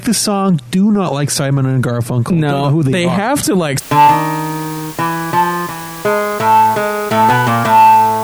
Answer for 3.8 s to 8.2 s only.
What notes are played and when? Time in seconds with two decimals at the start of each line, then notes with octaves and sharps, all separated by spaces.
3.91 D3
4.09 D#3
4.99 E3
5.33 F3
5.68 E3
6.05 G#3
6.40 A2 A3
6.76 G#3
7.11 A2 A3
7.29 B2 B3
7.47 A#2 A#3
7.65 A2 A3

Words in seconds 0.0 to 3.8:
the song do not like Simon and Garfunkel. Don't know No, who they, they, are. have to like